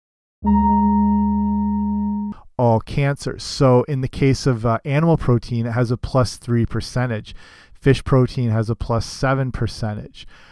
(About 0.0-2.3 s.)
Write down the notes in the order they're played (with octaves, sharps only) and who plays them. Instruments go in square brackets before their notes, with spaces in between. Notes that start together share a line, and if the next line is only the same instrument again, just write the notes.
[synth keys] D2 G#3 A#5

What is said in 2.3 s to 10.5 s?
all cancers. So in the case of uh, animal protein, it has a plus three percentage. Fish protein has a plus seven percentage.